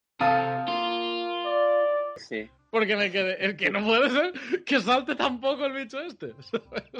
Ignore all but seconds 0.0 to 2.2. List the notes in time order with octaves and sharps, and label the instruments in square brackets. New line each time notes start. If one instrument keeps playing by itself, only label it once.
[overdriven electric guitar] C3 [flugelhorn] A4 [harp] F5 A5 D#6
[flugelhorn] A#3 [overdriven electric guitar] F4
[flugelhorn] D5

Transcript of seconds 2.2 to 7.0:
Sí. Porque me quedé. Es que no puede ser que salte tampoco el bicho este.